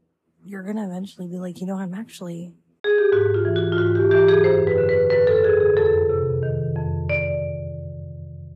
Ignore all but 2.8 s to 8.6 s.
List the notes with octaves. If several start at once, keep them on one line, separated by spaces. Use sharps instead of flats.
G#4
G4
G#2 F#4
F4
E3
F#4
F4
G#2 F#4
G4
E3 G4
G#4
F#2 C5
B4
D3
B4
F#2 B4
A4
D3 G#4
G#4
F2 A4
C3
D#3
F2
D5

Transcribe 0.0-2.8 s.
you're going to eventually be like, you know, I'm actually